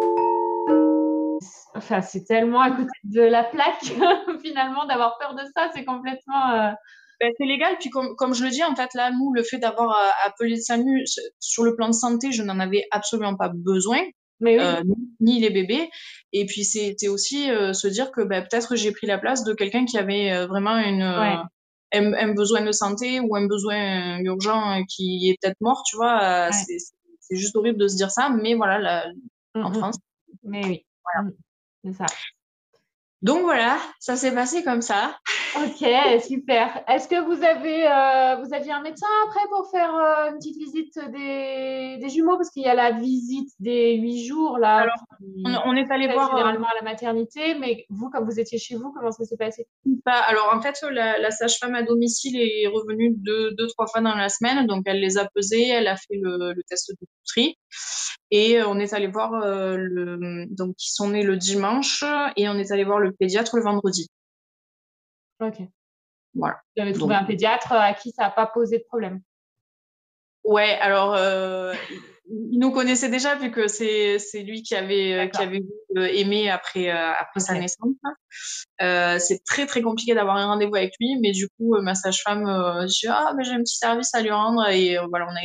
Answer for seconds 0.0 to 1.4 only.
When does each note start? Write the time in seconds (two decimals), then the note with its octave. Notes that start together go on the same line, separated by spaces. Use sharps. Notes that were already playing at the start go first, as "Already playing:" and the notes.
Already playing: F4 A4 C#5 A5
0.17 A#5
0.67 D#4 A#4 C#5